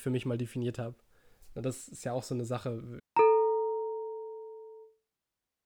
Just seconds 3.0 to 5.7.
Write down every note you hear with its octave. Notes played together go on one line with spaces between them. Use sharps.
A4 A#5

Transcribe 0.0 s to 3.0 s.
für mich mal definiert habe. Das ist ja auch so eine Sache.